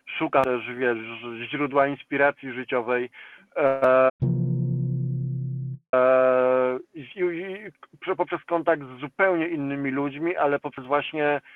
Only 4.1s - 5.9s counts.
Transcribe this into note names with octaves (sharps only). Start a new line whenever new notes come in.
C3 E3 F3 A#3